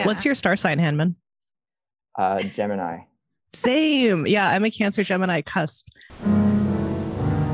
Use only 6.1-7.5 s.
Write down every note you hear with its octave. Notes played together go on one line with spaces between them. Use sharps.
G2 C3 F3 G3 G#3 A#3
F#1 D#2 E3 F#3 G3 A3
D2 G2 B2 D3 D#3